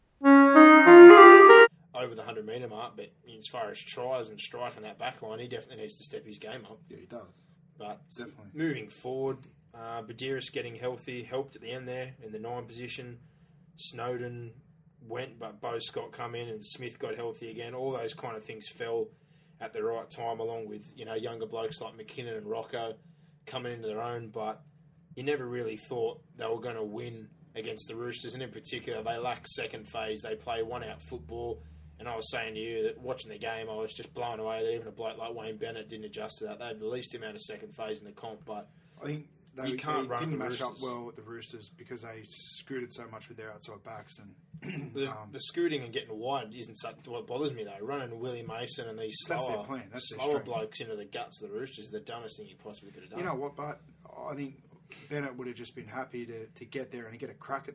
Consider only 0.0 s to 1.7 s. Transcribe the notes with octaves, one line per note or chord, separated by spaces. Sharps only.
C#4
D#4
F4
G#4
G4
A#4